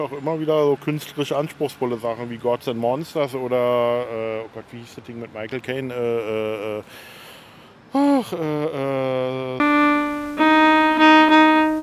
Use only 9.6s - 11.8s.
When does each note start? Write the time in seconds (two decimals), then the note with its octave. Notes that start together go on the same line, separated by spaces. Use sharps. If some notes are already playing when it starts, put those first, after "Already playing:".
Already playing: D4
10.38 D#4
10.99 D#4
11.30 D#4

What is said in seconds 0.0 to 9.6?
auch immer wieder so künstlerisch anspruchsvolle Sachen wie Gods and Monsters oder, äh, oh Gott, wie hieß das Ding mit Michael Caine? Äh, äh, äh Ach, äh, äh,